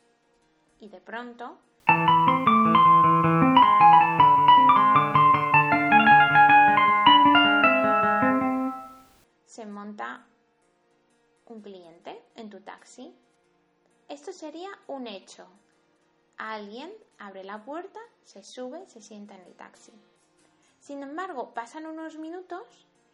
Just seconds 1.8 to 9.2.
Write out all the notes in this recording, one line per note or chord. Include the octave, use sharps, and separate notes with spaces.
E3 A5
E3 B5
C4 C6
A3 D6
E3
C6
E3
E3
E3
C4
B5
G#3 C6
E3 G#5
B5
E3 A5
D3 B5
D3
B5
C4
D6
G#3 C6
D3 D6
D3 C6
D3 C6
D3 A5
D4 F5
A3 G#5
F5
D3 G#5
F5
D3 G#5
D4 G#5
G#3
C6
G#3
D4 B5
D4
F5
G#3
C4 E5
G#3
G#3
C4
C4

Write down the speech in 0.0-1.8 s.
y de pronto